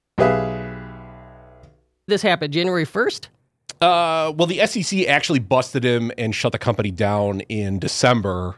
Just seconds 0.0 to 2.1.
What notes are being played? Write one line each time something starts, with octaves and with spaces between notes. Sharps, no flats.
B1 G4 G#4 B4 E5 F5